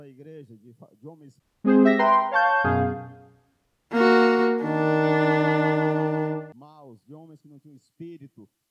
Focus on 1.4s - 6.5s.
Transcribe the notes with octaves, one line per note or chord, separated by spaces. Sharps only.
G#3 C4 G#4 C5
G4 E5 A#6
B4 G5 A#5 C6
C#5 F5 A5 C#6 G6
F#2 B2 G#4 F5
A#3 F#4
D#3 D4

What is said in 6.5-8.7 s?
maus, de homens que não tinham espírito,